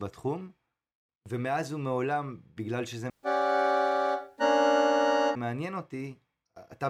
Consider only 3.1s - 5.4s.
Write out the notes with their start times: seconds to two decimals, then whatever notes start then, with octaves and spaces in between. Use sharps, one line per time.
3.25 C#4 G4 D5 F#5
4.40 A#3 C#4 D4 A#5 F#6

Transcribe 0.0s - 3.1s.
בתחום, ומאז ומעולם, בגלל שזה